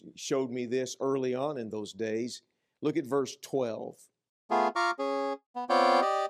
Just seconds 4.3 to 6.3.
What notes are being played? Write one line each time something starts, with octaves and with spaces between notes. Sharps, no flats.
A3 B3 F4 G#4
F4 A#5 C#6 D6 F6
C#4 G#4
B3
B3 C4 F4 C#5 D5 G5
G4 D5 D#5